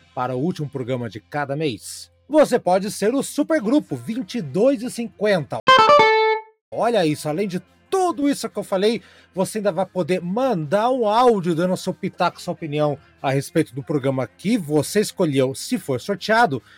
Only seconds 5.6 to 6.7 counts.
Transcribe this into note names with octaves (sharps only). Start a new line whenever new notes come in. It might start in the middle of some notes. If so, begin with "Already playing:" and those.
C5
A4
D5
A4